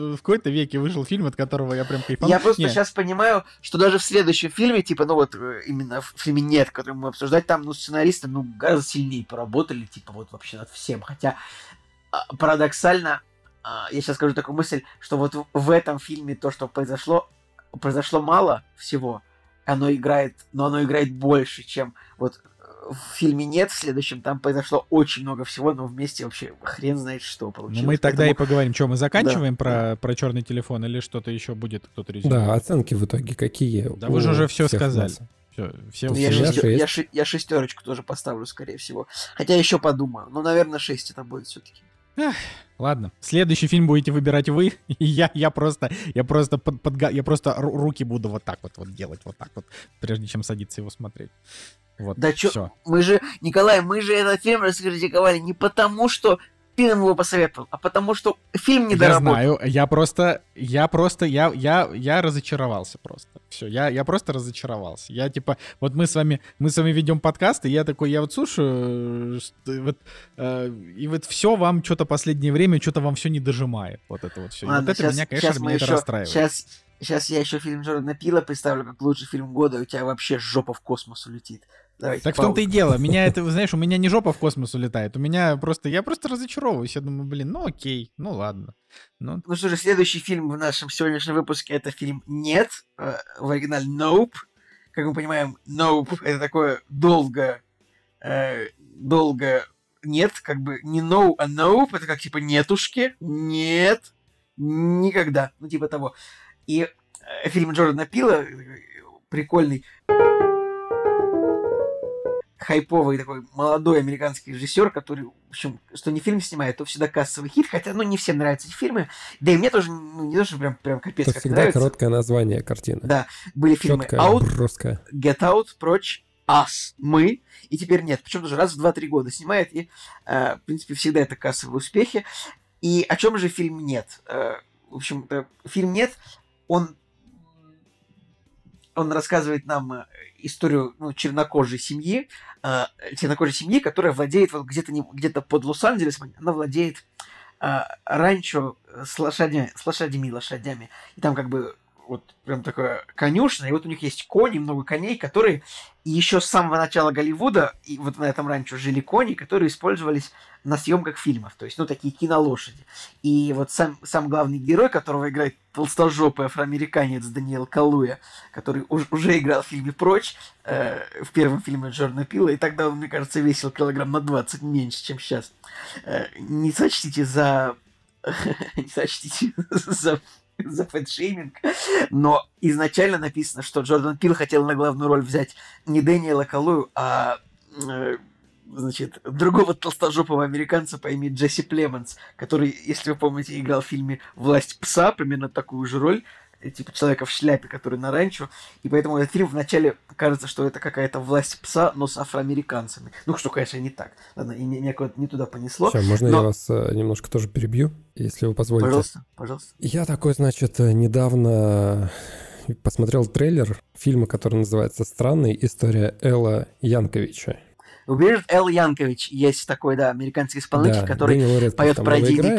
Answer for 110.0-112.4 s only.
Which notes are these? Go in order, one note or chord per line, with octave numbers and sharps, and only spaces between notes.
G#4
A#4
G#4
G4
A#4
G#4
G4
E4
A#4
G#4
A#4
B4
C#5
B4
B4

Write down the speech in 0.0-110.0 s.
в какой-то веке вышел фильм, от которого я прям кайфанул. Я просто Не, сейчас понимаю, что даже в следующем фильме, типа, ну вот э, именно в фильме «Нет», который мы обсуждать, там, ну, сценаристы, ну, гораздо сильнее поработали, типа, вот вообще над всем. Хотя, а, парадоксально, а, я сейчас скажу такую мысль, что вот в этом фильме то, что произошло, произошло мало всего, оно играет, но оно играет больше, чем вот э, в фильме «Нет», в следующем там произошло очень много всего, но вместе вообще хрен знает что получилось. Ну, мы тогда и Поэтому- поговорим. Что, мы заканчиваем Да, про, про черный телефон или что-то еще будет кто-то резюмирует? Да, оценки в итоге какие? Да вы же уже всех сказали. нас? Всё, все, Ну, я, все- шестё- я, шесть. ши- я шестерочку тоже поставлю, скорее всего. Хотя еще подумаю. Ну, наверное, 6 это будет все-таки. Ладно, следующий фильм будете выбирать вы, и я, я просто, я просто, под, подга- я просто ру- руки буду вот так вот, вот делать, вот так вот, прежде чем садиться его смотреть. Вот, Да чё-. Мы же, Николай, мы же этот фильм раскритиковали не потому, что фильм его посоветовал, а потому что фильм не Я доработал. знаю, я просто, я просто, я, я, я разочаровался просто. Все, я, я просто разочаровался. Я типа, вот мы с вами, мы с вами ведем подкаст, и я такой, я вот слушаю, что, вот, э, и вот все вам что-то последнее время, что-то вам все не дожимает. Вот это вот все. Ладно, вот это щас- меня, конечно, меня это еще- расстраивает. Сейчас, сейчас я еще фильм Джордана Пила представлю как лучший фильм года, у тебя вообще жопа в космос улетит. Давайте Так в том-то и дело. Меня это, знаешь, у меня не жопа в космос улетает. У меня просто, я просто разочаровываюсь. Я думаю, блин, ну окей, ну ладно. Ну, Ну что же, следующий фильм в нашем сегодняшнем выпуске это фильм «Нет», э, в оригинале «Nope». Как мы понимаем, «Nope»— это такое долго, э, долго «нет», как бы не «no», а «nope», это как типа «нетушки», «нет», «никогда», ну типа того. И э, фильм Джордана Пила, э, прикольный,